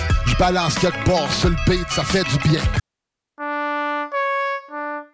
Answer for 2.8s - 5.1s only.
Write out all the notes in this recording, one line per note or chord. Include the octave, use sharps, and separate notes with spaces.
D4
C#5
D4